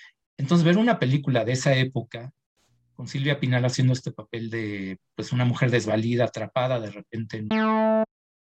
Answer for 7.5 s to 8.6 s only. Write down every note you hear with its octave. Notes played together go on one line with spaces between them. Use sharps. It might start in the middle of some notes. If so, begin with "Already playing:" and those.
A3